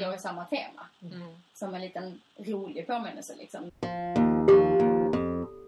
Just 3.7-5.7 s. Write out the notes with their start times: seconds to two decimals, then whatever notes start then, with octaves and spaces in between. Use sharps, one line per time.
3.83 F3
4.16 D#2
4.48 F3 G4
4.80 D#2
5.13 F2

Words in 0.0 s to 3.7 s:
går i samma tema. Mm. Som en liten rolig påminnelse liksom.